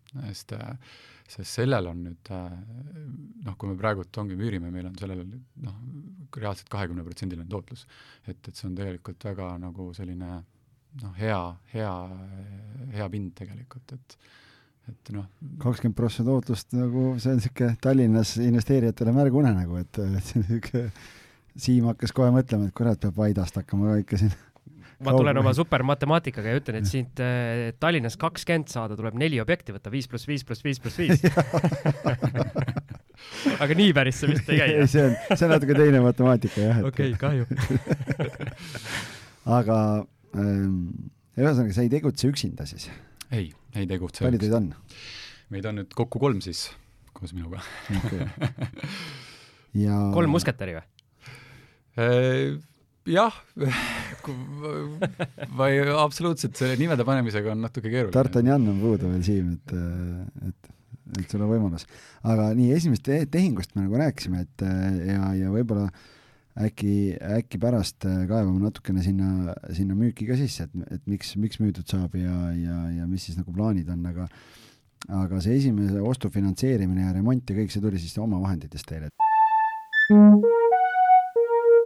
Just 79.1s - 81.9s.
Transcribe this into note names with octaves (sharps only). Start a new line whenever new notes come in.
A5
A6
G#3
A#4
F#5
A#4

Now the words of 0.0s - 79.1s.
sest, sest sellel on nüüd noh, kui me praegult ongi müürime, meil on sellel noh, reaalselt kahekümneprotsendiline tootlus. et, et see on tegelikult väga nagu selline noh, hea, hea, hea pind tegelikult, et et noh. kakskümmend prossa tootlust nagu see on niisugune Tallinnas investeerijatele märgunenägu, et, et see on niisugune, Siim hakkas kohe mõtlema, et kurat, peab Vaidast hakkama ikka siin ma tulen oma supermatemaatikaga ja ütlen, et siit äh, Tallinnas kakskümmend saada, tuleb neli objekti võtta, viis pluss viis pluss viis pluss viis. aga nii päris see vist ei käi. ei, see on, see on natuke teine matemaatika jah. okei, kahju aga ähm, ühesõnaga, sa ei tegutse üksinda siis? ei, ei tegutse. palju teid on? meid on nüüd kokku kolm siis, koos minuga okay. ja kolm musketäri või? Äh, jah, või absoluutselt, selle nimede panemisega on natuke keeruline. D'Artagnan on puudu veel, Siim, et, et, et sul on võimalus. aga nii, esimesest tehingust me nagu rääkisime, et ja, ja võib-olla äh, äkki, äkki pärast äh, kaevame natukene sinna, sinna müüki ka sisse, et, et miks, miks müüdud saab ja, ja, ja mis siis nagu plaanid on, aga aga see esimese ostu finantseerimine ja remont ja kõik see tuli siis oma vahenditest teile,